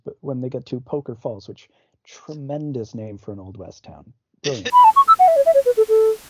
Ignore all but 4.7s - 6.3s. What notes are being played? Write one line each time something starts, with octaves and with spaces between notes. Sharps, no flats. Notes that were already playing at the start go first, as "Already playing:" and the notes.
B5
A5
C#6
E6
F#5
E5
C#5
E5
C#5
B4
A4
A4